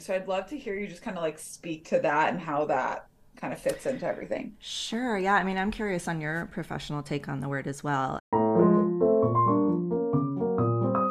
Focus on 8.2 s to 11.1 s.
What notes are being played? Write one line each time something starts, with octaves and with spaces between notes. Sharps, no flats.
A2 A#5
F3 G#3
F3
A3 C4
A#2 C#6
C6
G3 A#3 D4 C#6
F3
A#3 C#4
C#3 D6
F#3 A#3
A#2 D#6
G3 C4
D#6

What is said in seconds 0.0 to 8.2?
So I'd love to hear you just kind of like speak to that and how that kind of fits into everything. Sure. Yeah. I mean, I'm curious on your professional take on the word as well.